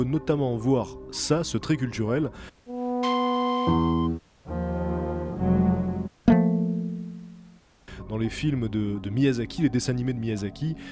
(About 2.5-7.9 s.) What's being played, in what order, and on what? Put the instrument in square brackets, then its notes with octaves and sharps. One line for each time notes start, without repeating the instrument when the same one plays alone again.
[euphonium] B3
[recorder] C6
[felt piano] E2
[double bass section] D#2 F3
F1 F#3 G#3
[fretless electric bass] F3 A3 A#3